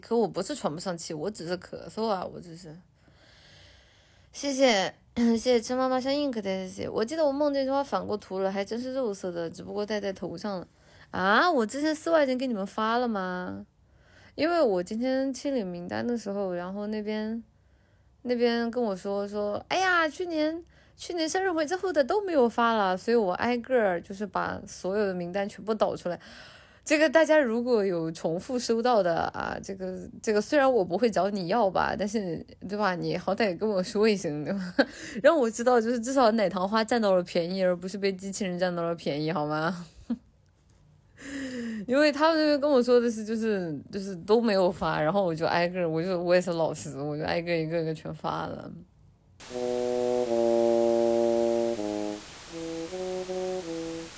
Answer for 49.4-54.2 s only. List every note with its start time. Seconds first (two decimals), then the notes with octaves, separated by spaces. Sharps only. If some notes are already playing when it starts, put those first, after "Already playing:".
49.51 B2
50.26 A#2
51.76 G#2
52.51 E3
52.89 F#3
53.26 F#3
53.63 E3